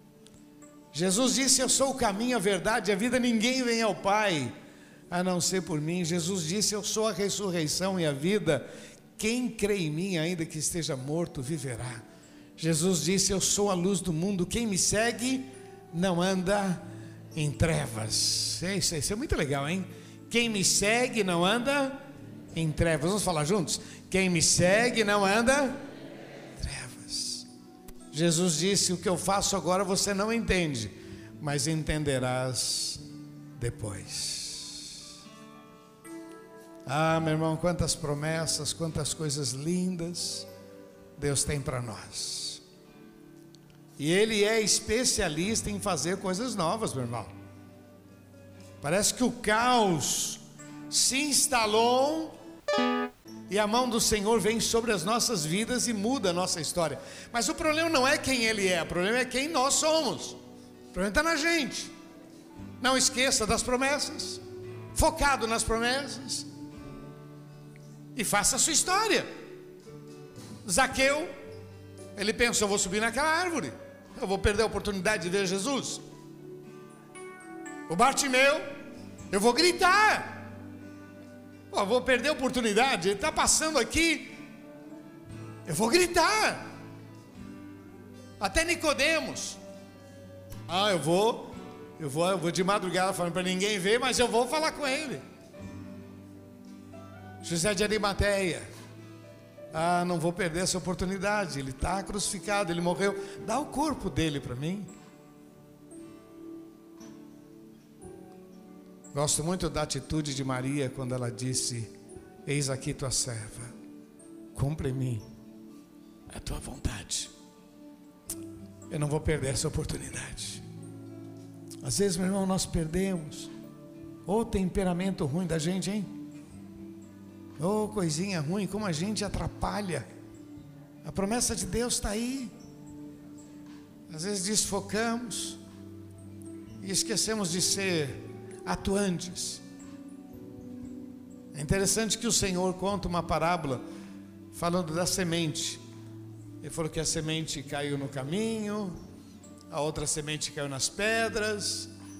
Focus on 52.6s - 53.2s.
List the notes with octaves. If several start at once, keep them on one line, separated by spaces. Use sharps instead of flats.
B3 G#4 D5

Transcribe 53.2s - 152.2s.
e a mão do Senhor vem sobre as nossas vidas e muda a nossa história. Mas o problema não é quem Ele é, o problema é quem nós somos. O problema está na gente. Não esqueça das promessas, focado nas promessas, e faça a sua história. Zaqueu ele pensou: eu vou subir naquela árvore, eu vou perder a oportunidade de ver Jesus. O Bartimeu, eu vou gritar. vou perder a oportunidade, ele está passando aqui, eu vou gritar. Até Nicodemos. Ah, eu vou, eu vou, eu vou de madrugada falando para ninguém ver, mas eu vou falar com ele. José de Arimateia. Ah, não vou perder essa oportunidade. Ele está crucificado, ele morreu. Dá o corpo dele para mim. Gosto muito da atitude de Maria quando ela disse: Eis aqui tua serva, cumpre em mim a tua vontade. Eu não vou perder essa oportunidade. Às vezes, meu irmão, nós perdemos. O temperamento ruim da gente, hein? Oh, coisinha ruim, como a gente atrapalha. A promessa de Deus está aí. Às vezes desfocamos e esquecemos de ser atuantes. É interessante que o Senhor conta uma parábola falando da semente. Ele falou que a semente caiu no caminho, a outra semente caiu nas pedras,